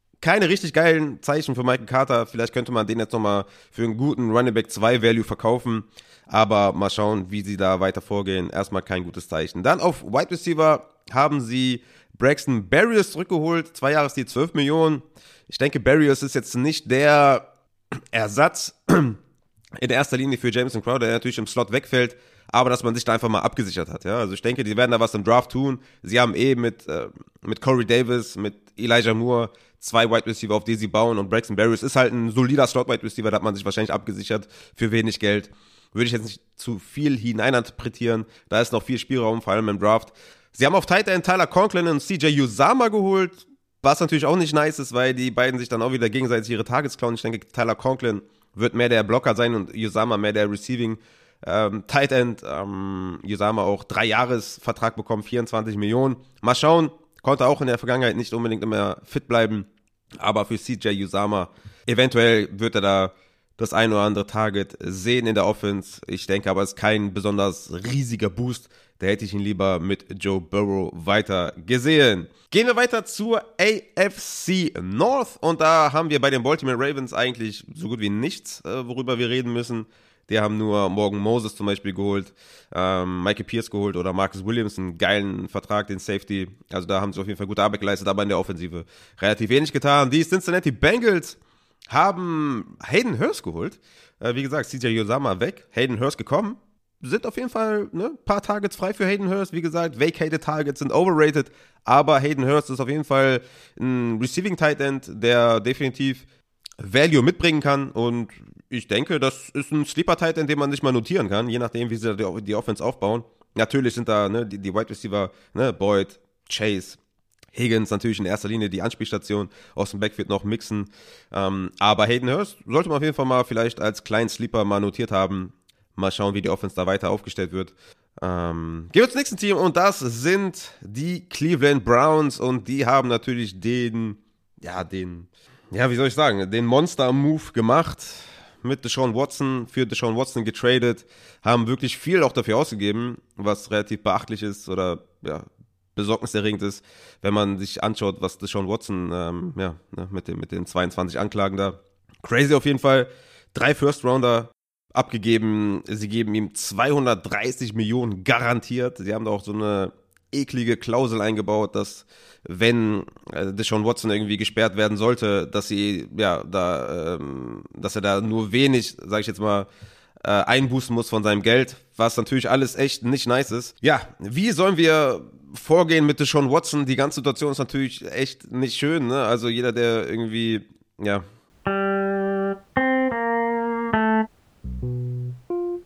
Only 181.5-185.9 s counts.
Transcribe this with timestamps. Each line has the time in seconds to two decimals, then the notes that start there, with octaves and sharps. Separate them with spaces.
181.67 G3
182.77 C4
183.12 A#3
183.94 A3
184.64 B1
184.83 B2
185.50 F4